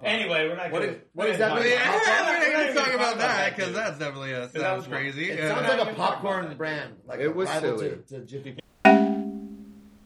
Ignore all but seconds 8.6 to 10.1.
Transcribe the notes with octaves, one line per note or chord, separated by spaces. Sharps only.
G#3 A3 C#4 G4 E5 F#5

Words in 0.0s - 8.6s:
Anyway, we're not What gonna. is- what that we're not Yeah, gonna- we're not gonna talk about that because that's definitely uh, that sounds was crazy. It sounds Yeah. like a popcorn brand. Like It was silly. To, to Jiffy Pop.